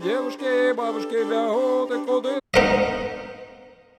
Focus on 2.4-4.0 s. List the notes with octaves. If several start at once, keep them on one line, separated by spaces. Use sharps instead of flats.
B3 D#4 A#4 D#5